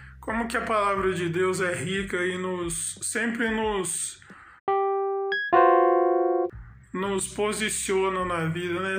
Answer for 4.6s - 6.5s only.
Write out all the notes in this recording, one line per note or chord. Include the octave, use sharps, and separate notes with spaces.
G4
G#6
F4 F#4 B4 C5